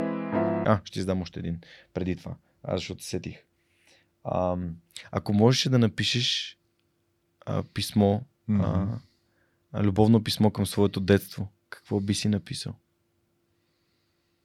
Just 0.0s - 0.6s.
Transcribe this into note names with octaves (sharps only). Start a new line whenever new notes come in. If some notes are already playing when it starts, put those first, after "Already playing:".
Already playing: E3 G#3 C4 E4 B4
G#2 F3 B3 E4